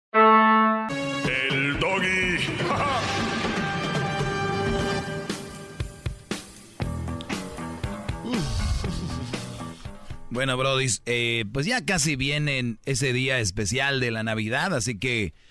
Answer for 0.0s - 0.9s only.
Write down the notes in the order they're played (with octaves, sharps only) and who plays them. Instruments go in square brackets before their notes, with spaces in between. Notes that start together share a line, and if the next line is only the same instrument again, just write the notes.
[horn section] A3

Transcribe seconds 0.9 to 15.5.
El doggy. Bueno, Brody, eh, pues ya casi viene ese día especial de la Navidad, así que